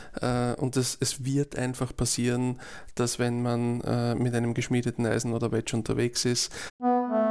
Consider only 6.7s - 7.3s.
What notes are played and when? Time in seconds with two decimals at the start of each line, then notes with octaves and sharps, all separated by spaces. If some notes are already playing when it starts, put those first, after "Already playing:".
6.83 B3
7.08 A3